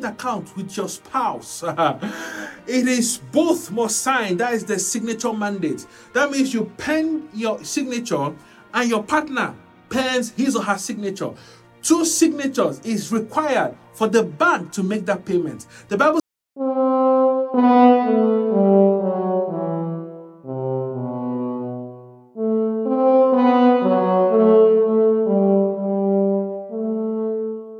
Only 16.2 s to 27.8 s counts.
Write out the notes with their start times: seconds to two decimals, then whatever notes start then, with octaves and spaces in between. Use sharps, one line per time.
16.58 C4
17.54 B3
18.03 A3
18.52 G3
19.00 F#3
19.48 E3
20.45 C3
20.92 B2
22.37 A3
22.86 C4
23.33 B3
23.82 F#3
24.30 A3
24.78 A3
25.26 G3
25.74 G3
26.71 A3